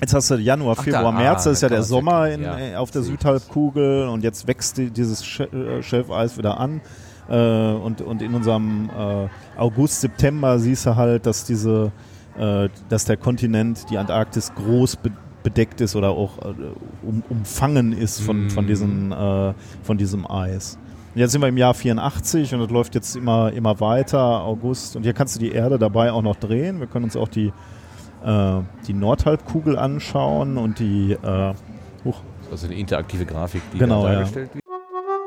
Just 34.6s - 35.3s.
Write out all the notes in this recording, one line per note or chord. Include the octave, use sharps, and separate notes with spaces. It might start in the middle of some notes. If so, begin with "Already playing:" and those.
F#4
F#4
G4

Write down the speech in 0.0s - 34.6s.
Jetzt hast du Januar, Februar, Ach, da, März, das ist ja der Sommer in, ja, äh, auf der Südhalbkugel und jetzt wächst die, dieses äh, Schelfeis wieder an. Äh, und, und in unserem äh, August, September siehst du halt, dass diese, äh, dass der Kontinent, die Antarktis groß be bedeckt ist oder auch äh, um, umfangen ist von, mm. von, diesen, von diesem Eis. Jetzt sind wir im Jahr 84 und das läuft jetzt immer, immer weiter, August. Und hier kannst du die Erde dabei auch noch drehen. Wir können uns auch die, äh, die Nordhalbkugel anschauen und die. Äh, huch. Also eine interaktive Grafik, die genau, dargestellt ja.